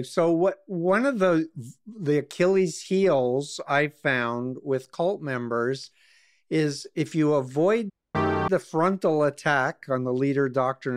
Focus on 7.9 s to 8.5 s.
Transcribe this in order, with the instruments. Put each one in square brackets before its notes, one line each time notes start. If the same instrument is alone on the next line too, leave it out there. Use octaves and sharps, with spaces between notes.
[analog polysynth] F#2 D#3 A3 G4